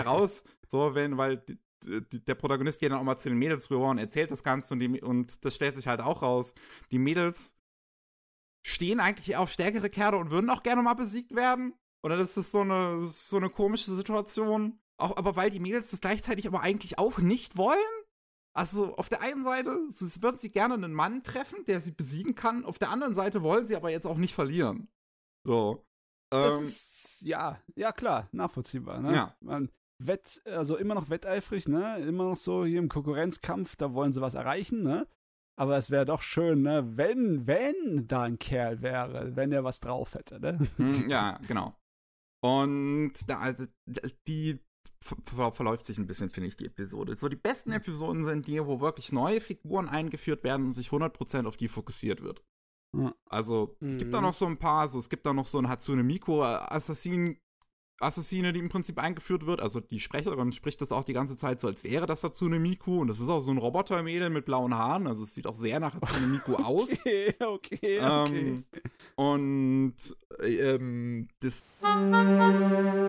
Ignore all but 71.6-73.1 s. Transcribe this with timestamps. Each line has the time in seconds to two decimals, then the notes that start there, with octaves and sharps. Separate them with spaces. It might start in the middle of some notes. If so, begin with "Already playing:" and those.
71.84 G3 G#4
72.12 A#4
72.40 A#4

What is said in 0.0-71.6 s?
heraus, so wenn, weil der Protagonist geht dann auch mal zu den Mädels rüber und erzählt das Ganze und, die, und das stellt sich halt auch raus. Die Mädels stehen eigentlich auf stärkere Kerle und würden auch gerne mal besiegt werden. Oder das ist so eine, so eine komische Situation. Auch, aber weil die Mädels das gleichzeitig aber eigentlich auch nicht wollen. Also auf der einen Seite würden sie gerne einen Mann treffen, der sie besiegen kann. Auf der anderen Seite wollen sie aber jetzt auch nicht verlieren. So. Das Ähm, ist, ja, ja klar, nachvollziehbar. Ne? Ja. Man wett, also immer noch wetteifrig, ne? Immer noch so hier im Konkurrenzkampf, da wollen sie was erreichen, ne? Aber es wäre doch schön, ne, wenn, wenn da ein Kerl wäre, wenn der was drauf hätte, ne? Hm, ja, genau. Und da, also, die ver ver verläuft sich ein bisschen, finde ich, die Episode. So, die besten Episoden sind die, wo wirklich neue Figuren eingeführt werden und sich 100% auf die fokussiert wird. Also, Mhm. gibt da noch so ein paar, so, es gibt da noch so ein Hatsune Miku Assassin, Assassine, die im Prinzip eingeführt wird. Also, die Sprecherin spricht das auch die ganze Zeit so, als wäre das Hatsune Miku. Und das ist auch so ein Robotermädel mit blauen Haaren. Also, es sieht auch sehr nach Hatsune Miku aus. Okay, okay, okay. Ähm, und ähm, das